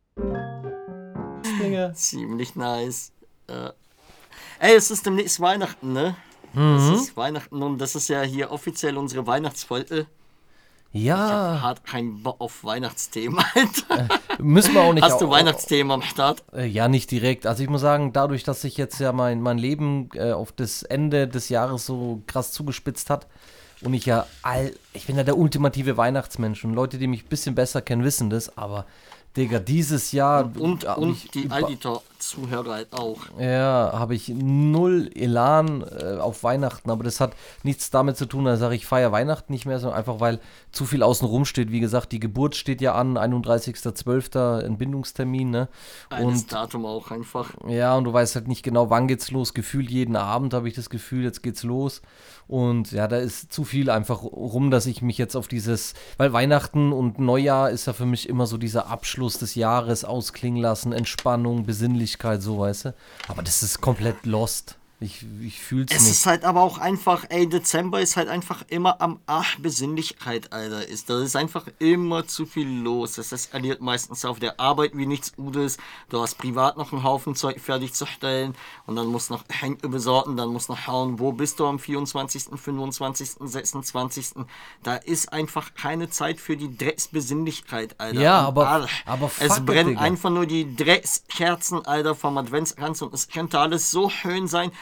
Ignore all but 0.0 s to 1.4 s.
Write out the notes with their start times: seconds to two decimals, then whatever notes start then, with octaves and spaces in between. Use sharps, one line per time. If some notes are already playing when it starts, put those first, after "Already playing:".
0.17 A1 G3 C4 G4
0.30 C3 A#3 G#6
0.64 G4 F#5
0.88 F#3
1.15 C#2